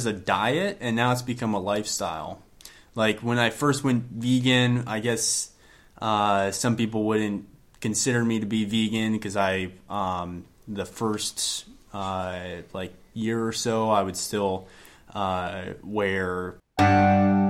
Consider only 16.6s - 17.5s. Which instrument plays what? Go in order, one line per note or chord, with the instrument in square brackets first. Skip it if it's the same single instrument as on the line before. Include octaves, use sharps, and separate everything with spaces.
[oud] G2 [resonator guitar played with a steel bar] D4 [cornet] F#5